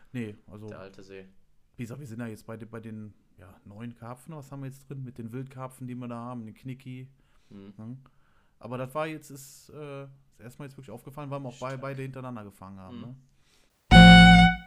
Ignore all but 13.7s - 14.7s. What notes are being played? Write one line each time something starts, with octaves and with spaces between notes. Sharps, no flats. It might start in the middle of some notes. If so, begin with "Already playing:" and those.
A1 F3 F#5